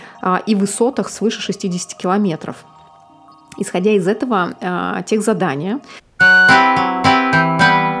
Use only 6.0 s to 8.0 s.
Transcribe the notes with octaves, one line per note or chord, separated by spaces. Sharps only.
F#3 F#6
C4 E4 G4 B4
F#3
C4 E4 G4 B4
E3 G6
G3 B3 E4 B4 G6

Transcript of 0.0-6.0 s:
и высотах свыше 60 километров. Исходя из этого а, тех задания,